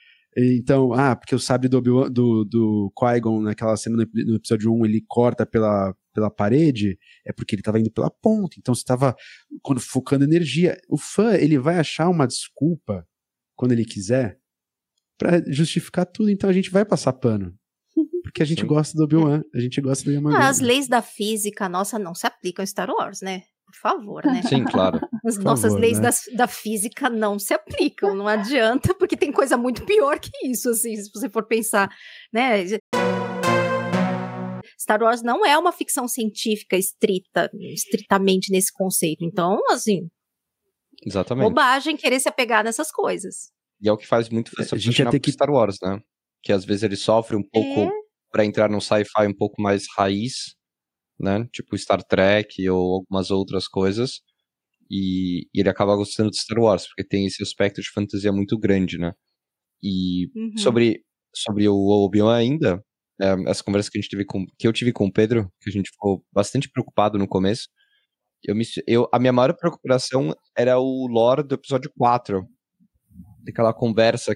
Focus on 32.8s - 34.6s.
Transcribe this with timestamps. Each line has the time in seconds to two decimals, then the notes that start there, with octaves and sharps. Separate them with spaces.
32.93 A#2 F#3 B4
33.43 A#2 F3 C5
33.93 B2 F#3